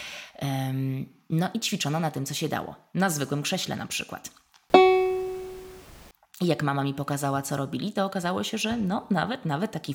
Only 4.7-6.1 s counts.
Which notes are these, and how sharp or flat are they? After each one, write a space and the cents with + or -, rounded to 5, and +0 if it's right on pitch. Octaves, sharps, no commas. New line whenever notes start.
F#4 +15